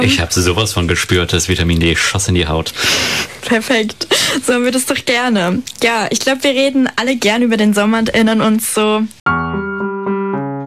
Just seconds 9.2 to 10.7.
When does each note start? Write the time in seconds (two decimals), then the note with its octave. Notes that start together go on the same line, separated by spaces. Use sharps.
9.26 E2 C#6 F6
9.53 G3
9.80 G3
10.06 G3
10.33 C#3